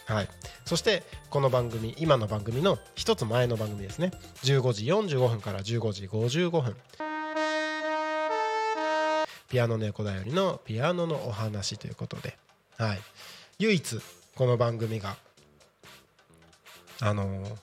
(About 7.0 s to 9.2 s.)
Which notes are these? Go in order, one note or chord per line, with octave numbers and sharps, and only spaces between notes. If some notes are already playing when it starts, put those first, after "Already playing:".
Already playing: D#4
D#4
D#4
A4
D#4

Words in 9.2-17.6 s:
ピアノ猫だよりのピアノのお話ということで。はい。唯一この番組があの